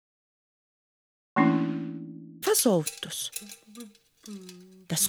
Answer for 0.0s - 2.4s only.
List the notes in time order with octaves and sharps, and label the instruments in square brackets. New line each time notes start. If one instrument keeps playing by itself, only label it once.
[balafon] E3 A3 A#3 C#4 D4 E4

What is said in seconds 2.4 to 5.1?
fas outus. Täs